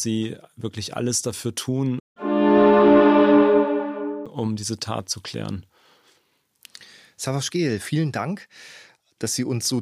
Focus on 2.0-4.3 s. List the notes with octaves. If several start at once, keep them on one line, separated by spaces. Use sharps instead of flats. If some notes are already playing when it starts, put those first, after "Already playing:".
G#3 D4 F4